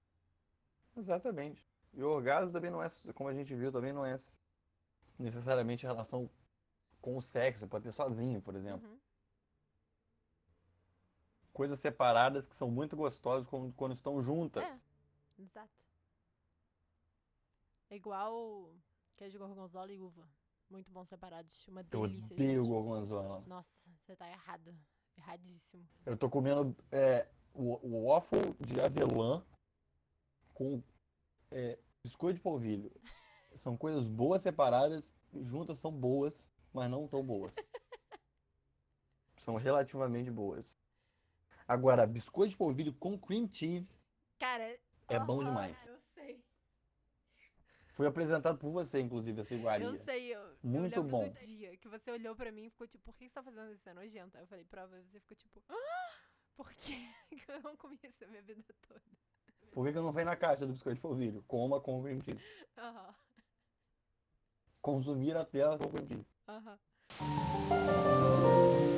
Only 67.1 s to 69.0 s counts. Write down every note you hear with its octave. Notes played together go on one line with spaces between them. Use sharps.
D2 A#5
E1 A5
G3 G5
G3 F5
F1 D5
C3 D5
C2 C5
C5
F3
A#4
F3
D3